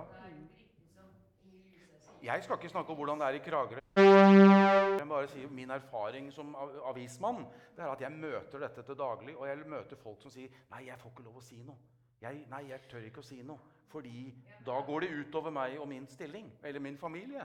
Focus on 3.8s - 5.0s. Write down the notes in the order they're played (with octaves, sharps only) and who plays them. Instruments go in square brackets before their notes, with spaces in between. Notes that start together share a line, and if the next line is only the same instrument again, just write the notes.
[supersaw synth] G3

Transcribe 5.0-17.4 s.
Jeg bare sier min erfaring som avismann det er at jeg møter dette til daglig. Og jeg møter folk som sier 'Nei, jeg får ikke lov å si noe'. Jeg, 'Nei, jeg tør ikke å si noe'. Fordi da går det utover meg og min stilling. Eller min familie.